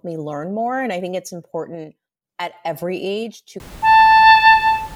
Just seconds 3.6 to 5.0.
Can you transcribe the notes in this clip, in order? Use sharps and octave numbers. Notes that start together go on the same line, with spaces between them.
A5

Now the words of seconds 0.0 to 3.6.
me learn more. And I think it's important at every age to